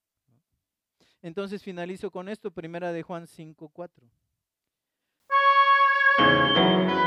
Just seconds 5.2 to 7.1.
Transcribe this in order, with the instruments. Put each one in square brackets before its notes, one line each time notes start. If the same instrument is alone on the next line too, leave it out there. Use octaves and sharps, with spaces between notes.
[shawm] C#5 [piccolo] C#6
[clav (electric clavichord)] E2 G#2 C#3 [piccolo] G7
[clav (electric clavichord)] F#2 E3 F#3
[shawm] B4